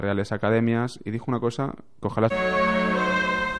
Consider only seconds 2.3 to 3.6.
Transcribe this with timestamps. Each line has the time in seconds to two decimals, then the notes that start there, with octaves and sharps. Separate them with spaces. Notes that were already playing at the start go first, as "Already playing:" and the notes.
Already playing: F#3 A3 D#4 C#5
2.95 C5